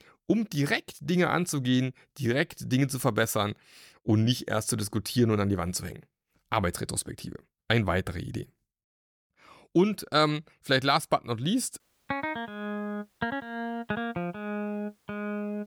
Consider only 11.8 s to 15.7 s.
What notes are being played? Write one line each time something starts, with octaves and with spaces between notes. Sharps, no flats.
C#4
D#4
A#3
G#3
A#3
C#4
A#3
G#3
A#3
F3
G#3
G#3